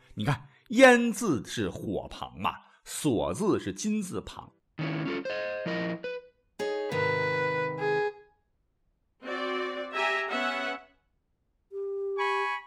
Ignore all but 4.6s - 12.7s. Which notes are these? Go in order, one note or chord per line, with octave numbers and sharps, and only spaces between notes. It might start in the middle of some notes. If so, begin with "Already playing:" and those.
D#3 C#4 E4
C#4 F4 A4
C5 D#5
F3 E4 A#4 D#5
B4
D#4 G#4 C#5
G#2 C3 D#3 B4
G#4
C4 F#4 D5
G4 E5 G#5 A#5
B3 C#4 E5 F#5
G4
G#5 B5 C#6